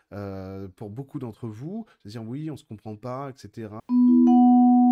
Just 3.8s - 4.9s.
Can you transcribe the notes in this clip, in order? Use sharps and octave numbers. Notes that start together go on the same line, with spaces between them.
B3
E4
B3 F#5